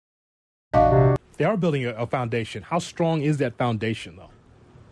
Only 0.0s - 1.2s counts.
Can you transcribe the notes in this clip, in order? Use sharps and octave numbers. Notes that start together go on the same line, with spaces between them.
E1 A#1 E2 D4 F#4 D#5 F5
C3